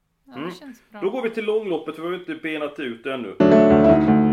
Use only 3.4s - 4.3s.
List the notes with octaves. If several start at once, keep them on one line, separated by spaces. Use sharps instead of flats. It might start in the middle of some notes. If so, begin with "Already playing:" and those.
Already playing: D2 D3 F#3 A3 D4
A3
D2
E4
D2 D#4
D2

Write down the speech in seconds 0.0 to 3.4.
Ja, Mm. det känns bra. Då går vi till långloppet, för vi har inte benat ut det ännu.